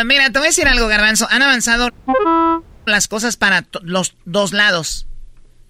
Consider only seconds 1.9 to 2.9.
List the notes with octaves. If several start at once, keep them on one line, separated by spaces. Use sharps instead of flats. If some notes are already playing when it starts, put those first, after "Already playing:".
C4
C5
G#4
E4